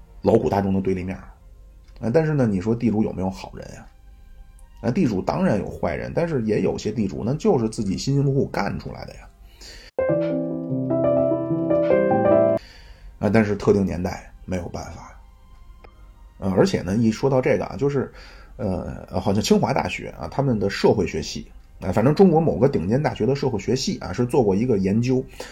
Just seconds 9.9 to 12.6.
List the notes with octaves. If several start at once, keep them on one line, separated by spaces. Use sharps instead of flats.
C5
E3 D5
C4
E4
C3
E4 E5
D5
C4
E5
E4
E3
E4 D5
G3 C5
A2 G5
D5
E4 E5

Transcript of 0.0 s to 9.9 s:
劳苦大众的对立面啊。但是呢，你说地主有没有好人呀？那地主当然有坏人，但是也有些地主那就是自己辛辛苦苦干出来的呀。